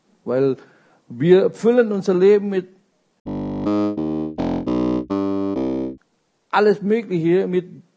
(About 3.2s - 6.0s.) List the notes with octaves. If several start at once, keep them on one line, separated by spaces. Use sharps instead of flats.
G1
G#2
D#2
F1
B1
G2
C2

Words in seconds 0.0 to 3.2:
Weil wir füllen unser Leben mit